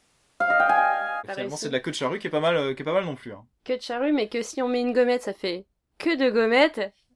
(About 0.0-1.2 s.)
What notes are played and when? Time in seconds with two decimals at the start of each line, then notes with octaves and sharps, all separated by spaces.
0.40 F5
0.50 D#5
0.60 G5
0.69 G#5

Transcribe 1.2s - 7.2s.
Finalement, c'est de la queue de charrue qui est pas mal, qui est pas mal non plus. Hein. Queue de charrue, mais que si on met une gommette, ça fait que de gommettes.